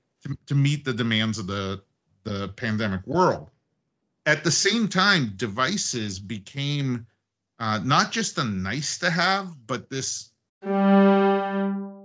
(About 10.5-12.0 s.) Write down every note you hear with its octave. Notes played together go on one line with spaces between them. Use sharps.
G3